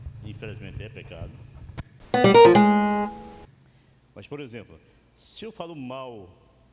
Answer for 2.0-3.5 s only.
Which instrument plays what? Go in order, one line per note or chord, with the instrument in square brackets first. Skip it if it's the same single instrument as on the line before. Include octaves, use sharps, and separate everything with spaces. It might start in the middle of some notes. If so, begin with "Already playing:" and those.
[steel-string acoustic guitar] B3
G3
A#4
F3
G#3